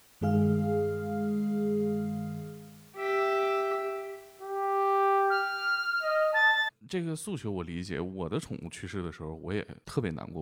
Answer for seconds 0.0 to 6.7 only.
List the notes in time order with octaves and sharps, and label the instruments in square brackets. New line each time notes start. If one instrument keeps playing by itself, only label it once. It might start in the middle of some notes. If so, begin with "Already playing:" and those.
[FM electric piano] G2 D#3 G#3 G#4 F5 F6
[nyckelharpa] G4 E5
[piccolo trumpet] G4
[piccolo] F6
[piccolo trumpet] D#5
[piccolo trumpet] A5 [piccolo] A6